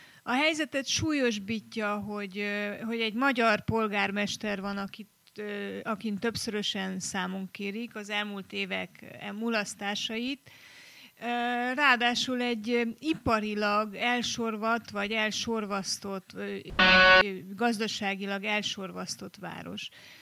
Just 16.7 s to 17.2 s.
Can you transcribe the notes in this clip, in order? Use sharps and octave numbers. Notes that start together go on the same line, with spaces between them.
F#3